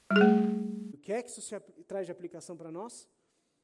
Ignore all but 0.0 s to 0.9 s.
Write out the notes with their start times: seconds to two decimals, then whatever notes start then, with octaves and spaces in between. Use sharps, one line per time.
0.11 G3
0.16 G#4
0.21 A3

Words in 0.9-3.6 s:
o que é que isso traz de aplicação para nós?